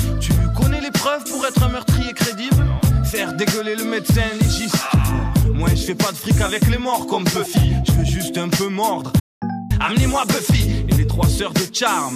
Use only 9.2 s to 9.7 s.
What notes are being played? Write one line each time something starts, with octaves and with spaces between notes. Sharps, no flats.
A2 F#3 A#3 G#5
G5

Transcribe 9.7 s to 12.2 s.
Amenez-moi Buffy et les trois sœurs de Charme.